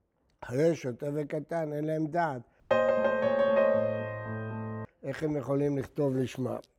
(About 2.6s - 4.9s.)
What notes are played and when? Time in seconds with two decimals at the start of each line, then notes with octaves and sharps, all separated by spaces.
2.71 A#2 C5 D#5
2.88 C5
2.97 A3
3.04 C5
3.22 A#2 C#5
3.39 C#5
3.48 A3
3.56 C5 D#5
3.74 A2
4.00 A3
4.25 A2
4.50 A3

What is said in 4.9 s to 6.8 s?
איך הם יכולים לכתוב לשמה.